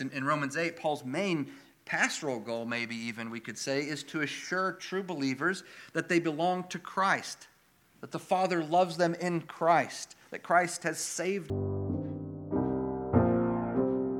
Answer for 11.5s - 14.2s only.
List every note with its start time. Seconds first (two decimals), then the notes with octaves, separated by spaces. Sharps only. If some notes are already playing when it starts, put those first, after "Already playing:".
Already playing: G1 G2 G3
11.89 G2 D#3 C4
12.51 C2 C3 G3 D#4
13.13 A#1 A#2 F3 C4
13.75 C3 G3 C4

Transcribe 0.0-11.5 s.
In, in Romans 8, Paul's main pastoral goal, maybe even we could say, is to assure true believers that they belong to Christ, that the Father loves them in Christ, that Christ has saved